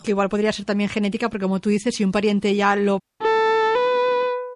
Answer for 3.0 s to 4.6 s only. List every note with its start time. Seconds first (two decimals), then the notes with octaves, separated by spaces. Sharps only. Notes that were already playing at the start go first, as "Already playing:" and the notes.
3.22 A4
3.75 B4